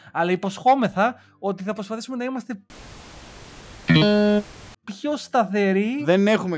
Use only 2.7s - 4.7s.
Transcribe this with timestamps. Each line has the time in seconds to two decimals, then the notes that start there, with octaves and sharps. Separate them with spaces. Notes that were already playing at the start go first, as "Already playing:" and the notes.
3.90 E2
3.96 D#3
4.02 G#3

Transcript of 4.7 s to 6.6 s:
πιο σταθεροί. Δεν έχουμε